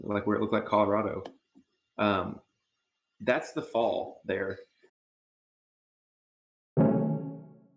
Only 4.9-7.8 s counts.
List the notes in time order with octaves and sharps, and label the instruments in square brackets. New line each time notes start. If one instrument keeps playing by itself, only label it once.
[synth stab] C3 D#3 F#3 A3 C#4